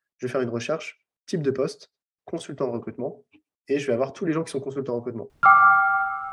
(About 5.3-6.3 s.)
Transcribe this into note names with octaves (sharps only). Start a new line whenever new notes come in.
G5 D6 E6 F6